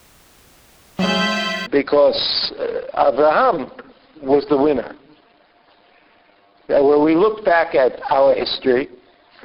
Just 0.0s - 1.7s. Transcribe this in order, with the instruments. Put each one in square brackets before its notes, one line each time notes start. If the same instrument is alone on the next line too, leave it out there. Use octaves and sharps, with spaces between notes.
[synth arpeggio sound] F#3 G#3 [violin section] F4 E5 G6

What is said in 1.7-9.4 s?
because uh, Abraham was the winner. when we look back at our history,